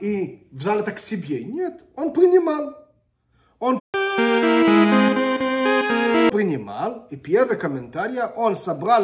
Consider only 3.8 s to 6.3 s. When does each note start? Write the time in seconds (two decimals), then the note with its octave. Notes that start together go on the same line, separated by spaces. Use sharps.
3.94 G4
4.18 A#3
4.43 E4
4.67 G#3
4.92 C4
5.16 C4
5.40 C4
5.65 G#4
5.90 A#3
6.14 E4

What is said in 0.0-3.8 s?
и взял это к себе. Нет, он принимал. Он